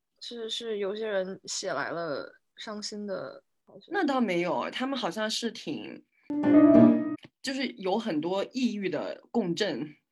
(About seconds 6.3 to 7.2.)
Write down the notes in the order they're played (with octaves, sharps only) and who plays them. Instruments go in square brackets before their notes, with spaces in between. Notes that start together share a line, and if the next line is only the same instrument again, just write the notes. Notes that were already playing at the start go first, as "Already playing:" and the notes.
Already playing: [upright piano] D4
[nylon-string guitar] G3 C4 F4 [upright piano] D4
[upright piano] D#4
E4
[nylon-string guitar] B2 G3 A#3 C#4 [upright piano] D#4